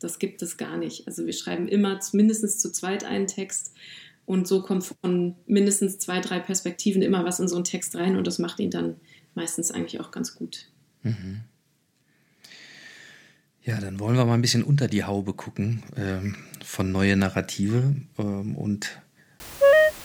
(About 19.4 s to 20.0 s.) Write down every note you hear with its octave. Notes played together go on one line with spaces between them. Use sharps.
C#5
D#5